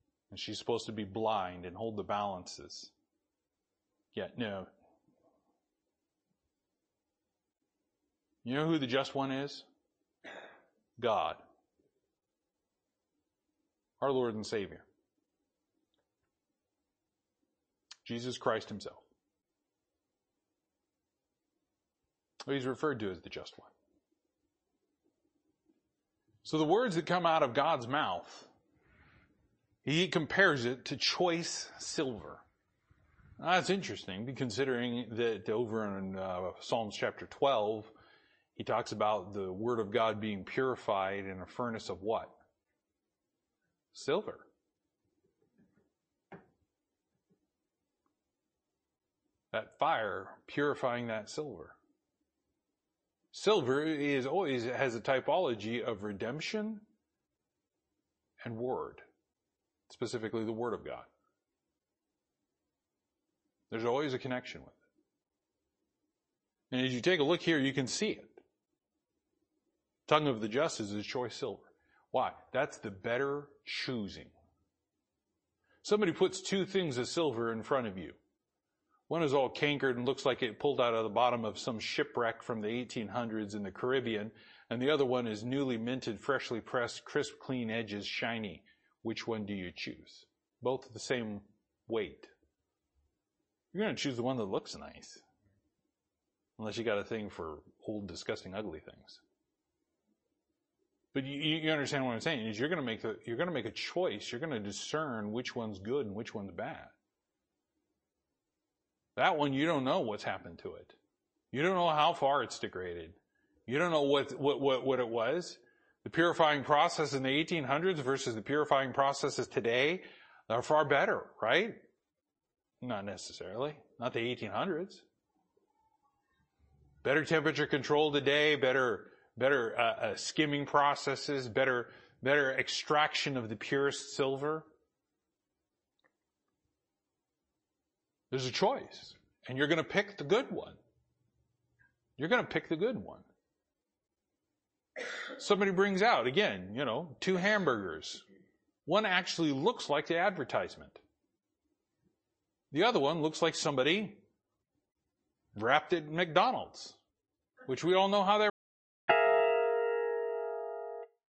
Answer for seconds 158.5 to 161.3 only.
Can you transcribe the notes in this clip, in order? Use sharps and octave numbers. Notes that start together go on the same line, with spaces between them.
G#4 A#4 E5 F5 G#5